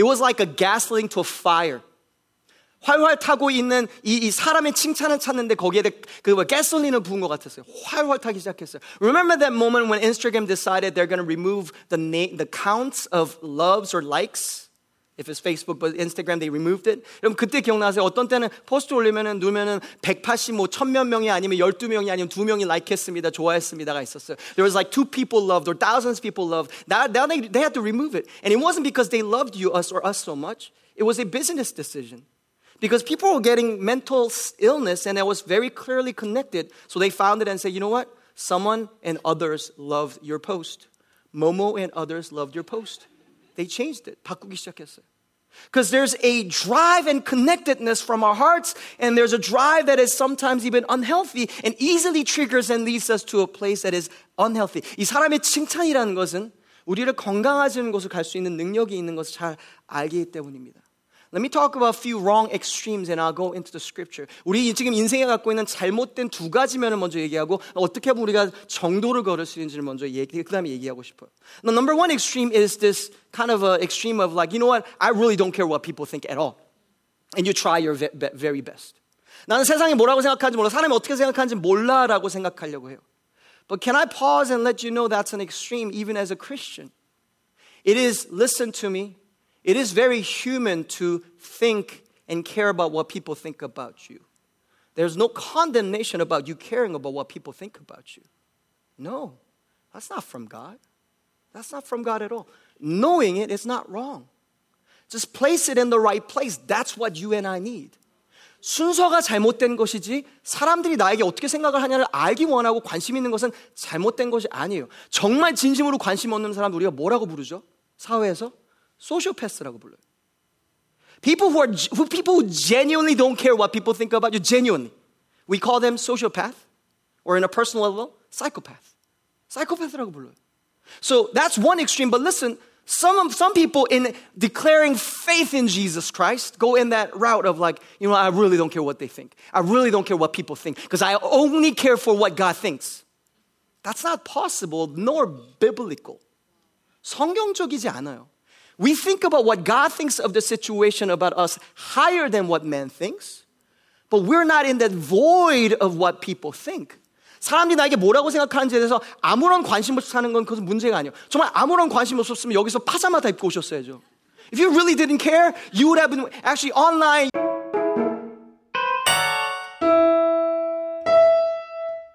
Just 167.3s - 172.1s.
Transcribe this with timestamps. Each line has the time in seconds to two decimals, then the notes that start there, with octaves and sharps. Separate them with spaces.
167.34 E4 C#5
167.74 E4 G#4
167.96 A#3 E4 A4
168.75 B4 C5
169.07 A4 C#5 D5 F#5 A#5
169.81 E4
171.06 E5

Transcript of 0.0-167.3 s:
was like a gaslighting to a fire. 활활 타고 있는 이, 이 사람의 칭찬을 찾는데 거기에 그 가솔린을 부은 것 같았어요. 활활 타기 시작했어요. Remember that moment when Instagram decided they're going to remove the name, the counts of loves or likes? If it's Facebook, but Instagram, they removed it. 여러분, 그때 기억나세요? 어떤 때는 포스트 올리면은, 누면은 180뭐, 천몇 명이 아니면 12명이 아니면 2명이 like 했습니다, 좋아했습니다가 있었어요. There was like two people loved or thousands of people loved. Now, now they, they had to remove it. And it wasn't because they loved you, us, or us so much. It was a business decision. Because people were getting mental illness and it was very clearly connected. So they found it and said, you know what? Someone and others loved your post. Momo and others loved your post. They changed it. 바꾸기 시작했어요. Because there's a drive and connectedness from our hearts, and there's a drive that is sometimes even unhealthy and easily triggers and leads us to a place that is unhealthy. 이 사람의 칭찬이라는 것은 우리를 건강해지는 곳을 갈 수 있는 능력이 있는 것을 잘 알기 때문입니다. Let me talk about a few wrong extremes and I'll go into the scripture. 우리 지금 인생에 갖고 있는 잘못된 두 가지 면을 먼저 얘기하고 어떻게 하면 우리가 정도를 걸을 수 있는지를 먼저 얘기, 그 다음에 얘기하고 싶어요. The number one extreme is this kind of a extreme of like, you know what? I really don't care what people think at all. And you try your very best. 나는 세상이 뭐라고 생각하는지 몰라. 사람이 어떻게 생각하는지 몰라라고 생각하려고 해요. But can I pause and let you know that's an extreme even as a Christian? It is, listen to me, It is very human to think and care about what people think about you. There's no condemnation about you caring about what people think about you. No, that's not from God. That's not from God at all. Knowing it is not wrong. Just place it in the right place. That's what you and I need. 순서가 잘못된 것이지 사람들이 나에게 어떻게 생각을 하냐를 알기 원하고 관심 있는 것은 잘못된 것이 아니에요. 정말 진심으로 관심 없는 사람 우리가 뭐라고 부르죠? 사회에서 소시오패스라고 불러요. People who are who people who genuinely don't care what people think about you genuinely. We call them sociopath or in a personal level psychopath. psychopath라고 불러요. So that's one extreme but listen some, some people in declaring faith in Jesus Christ go in that route of like, you know, I really don't care what they think. I really don't care what people think because I only care for what God thinks. That's not possible nor biblical. 성경적이지 않아요. We think about what God thinks of the situation about us higher than what man thinks, but we're not in that void of what people think. 사람들이 나에게 뭐라고 생각하는지에 대해서 아무런 관심 없이 사는 건 그것은 문제가 아니에요. 정말 아무런 관심 없었으면 여기서 파자마 다 입고 오셨어야죠. If you really didn't care, you would have been actually online.